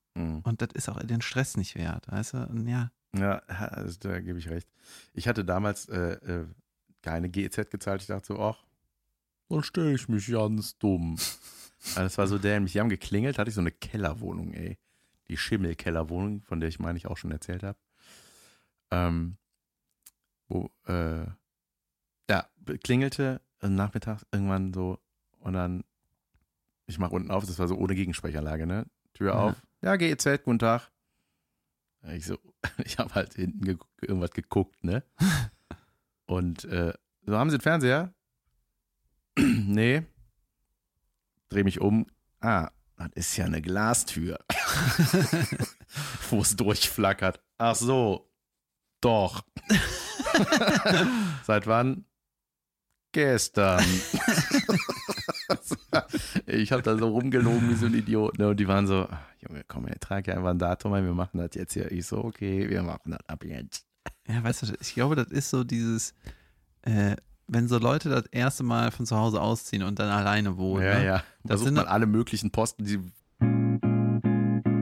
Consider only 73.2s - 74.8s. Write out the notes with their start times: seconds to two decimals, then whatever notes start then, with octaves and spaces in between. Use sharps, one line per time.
73.41 A#2 G#3 C#4 F4
73.83 A#2 G#3 C#4 F4
74.24 A#2 G#3 C#4 F4
74.66 A#2 G#3 C#4 F4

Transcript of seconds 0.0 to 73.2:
Mhm. Und das ist auch den Stress nicht wert, weißt du? Und ja, Ja, also da gebe ich recht. Ich hatte damals äh, äh, keine GEZ gezahlt. Ich dachte so, ach, dann stelle ich mich ganz dumm. Also das war so dämlich. Die haben geklingelt, hatte ich so eine Kellerwohnung, ey. Die Schimmelkellerwohnung, von der ich meine ich auch schon erzählt habe. Ähm, wo, äh, ja, klingelte nachmittags irgendwann so und dann, ich mach unten auf, das war so ohne Gegensprechanlage, ne? Tür Ja. auf. Ja, GEZ, guten Tag. Ich so, ich habe halt hinten ge irgendwas geguckt, ne? Und äh, so haben Sie den Fernseher? nee. Dreh mich um. Ah, das ist ja eine Glastür. Wo es durchflackert. Ach so. Doch. Seit wann? Gestern. ich habe da so rumgelogen wie so ein Idiot. Ne? Und die waren so, "Ah, Junge, komm, ey, trag ja einfach ein Datum ein, wir machen das jetzt hier. Ich so, okay, wir machen das ab jetzt. ja, weißt du, ich glaube, das ist so dieses, äh, wenn so Leute das erste Mal von zu Hause ausziehen und dann alleine wohnen. ja, ne? ja. Das Versucht sind man alle möglichen Posten, die